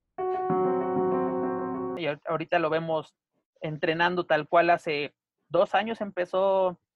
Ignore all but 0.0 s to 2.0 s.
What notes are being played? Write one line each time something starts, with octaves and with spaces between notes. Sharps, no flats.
F#4
F#4
F#3
C4
F#4
F#3
C4
F#4
C4
C4
F#4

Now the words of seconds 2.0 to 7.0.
Y ahorita lo vemos entrenando tal cual hace dos años empezó